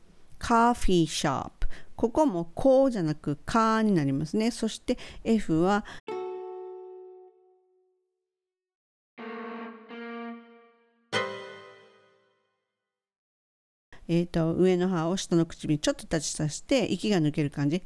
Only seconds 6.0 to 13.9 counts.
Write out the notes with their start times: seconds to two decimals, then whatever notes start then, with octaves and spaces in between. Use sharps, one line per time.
6.08 F#4 A4
9.19 A3 A#3
9.90 A#3
11.13 G3 B4 C5 D#5 E5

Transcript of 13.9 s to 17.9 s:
えーと、上の歯を下の唇にちょっと立ちさせて息が抜ける感じ。